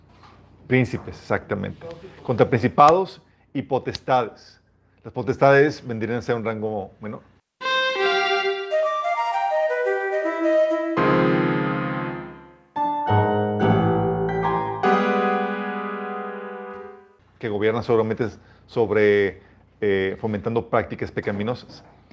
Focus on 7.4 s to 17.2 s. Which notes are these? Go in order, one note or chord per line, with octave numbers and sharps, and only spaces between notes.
C5
G4 F5
D#5
D6
F5
A#5
G5
D#5
B4
G4
D#5
E4
D#5
E4
C#2 D#3 F3 C4 G#4 C6
D4 A5
G#2 A#4 F#5 F#6
A1 A3 C#4 G4 F#5 F#6
G5 G6 B6
G5 G#5 A#5 C6 D6
G3 G#3 B3 G4 G#4 F#5